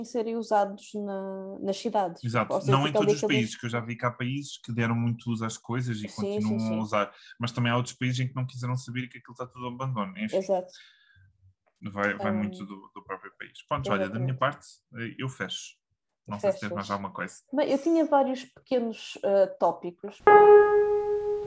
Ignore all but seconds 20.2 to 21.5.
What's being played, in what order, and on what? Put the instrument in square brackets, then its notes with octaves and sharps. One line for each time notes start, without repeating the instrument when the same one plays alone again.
[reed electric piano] G#4